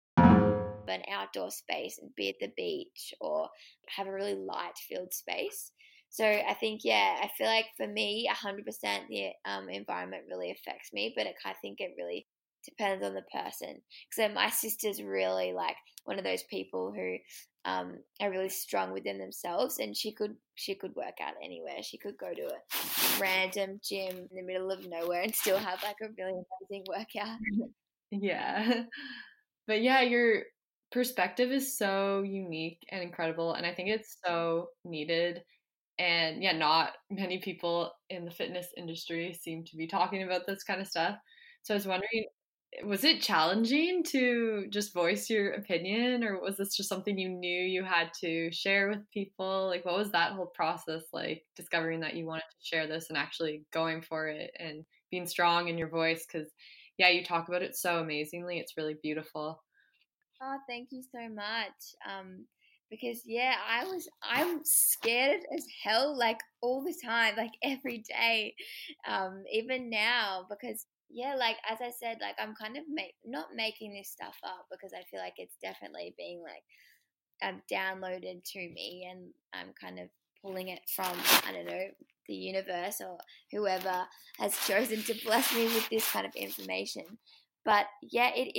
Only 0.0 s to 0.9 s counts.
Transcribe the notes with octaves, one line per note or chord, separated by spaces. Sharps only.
F2
F#2
G#2